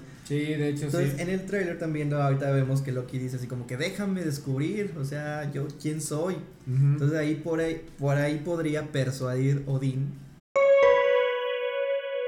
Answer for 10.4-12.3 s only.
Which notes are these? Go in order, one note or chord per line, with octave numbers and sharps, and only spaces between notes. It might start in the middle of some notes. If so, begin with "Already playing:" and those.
C#5
B4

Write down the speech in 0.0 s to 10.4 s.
Sí, de hecho Entonces, sí. en el trailer también ¿no? ahorita vemos que Loki dice así como que déjame descubrir, o sea, yo quién soy. Entonces ahí por ahí, por ahí podría persuadir Odín